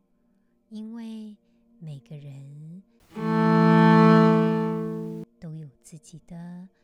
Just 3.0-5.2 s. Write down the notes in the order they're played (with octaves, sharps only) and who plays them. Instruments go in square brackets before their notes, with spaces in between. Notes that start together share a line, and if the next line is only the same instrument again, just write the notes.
[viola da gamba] E3 A3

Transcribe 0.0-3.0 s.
因为每个人